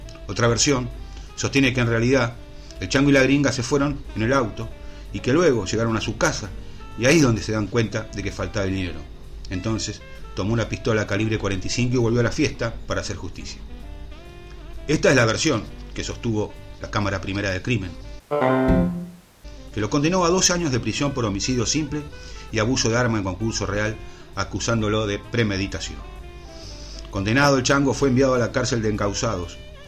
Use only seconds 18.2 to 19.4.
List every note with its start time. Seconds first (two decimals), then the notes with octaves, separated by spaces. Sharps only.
18.31 D3
18.41 C3
18.68 F3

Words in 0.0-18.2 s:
Otra versión sostiene que en realidad el Chango y la gringa se fueron en el auto y que luego llegaron a su casa y ahí es donde se dan cuenta de que faltaba el dinero. Entonces tomó una pistola calibre 45 y volvió a la fiesta para hacer justicia. Esta es la versión que sostuvo la Cámara Primera del Crimen,